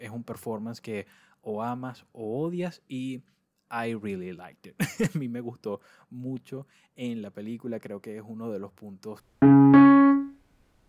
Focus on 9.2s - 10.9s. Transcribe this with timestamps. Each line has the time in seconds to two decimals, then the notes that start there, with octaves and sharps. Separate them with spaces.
9.42 C#3
9.74 C#4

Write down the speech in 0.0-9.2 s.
Es un performance que o amas o odias y I really liked it. a mí me gustó mucho en la película, creo que es uno de los puntos